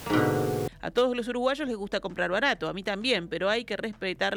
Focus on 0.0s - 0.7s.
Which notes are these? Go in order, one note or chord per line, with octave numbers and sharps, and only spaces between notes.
G#2 B2 D3 A#3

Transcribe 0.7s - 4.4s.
A todos los uruguayos les gusta comprar barato, a mí también, pero hay que respetar